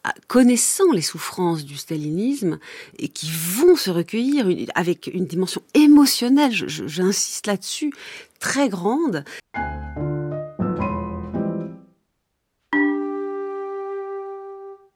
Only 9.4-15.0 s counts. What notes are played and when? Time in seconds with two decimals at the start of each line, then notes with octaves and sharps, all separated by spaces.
9.54 D2 C4 G#5 F#6 C7
9.96 D3 F4
10.32 D#5
10.59 B1 F2 F3 B3 E6
10.78 E1 F2 C#5 B5 C6 D#7
11.33 E3 F3 G3 G#3 C4
12.73 D4 G4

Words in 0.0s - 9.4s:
connaissant les souffrances du stalinisme et qui vont se recueillir avec une dimension émotionnelle, j'insiste là-dessus, très grande.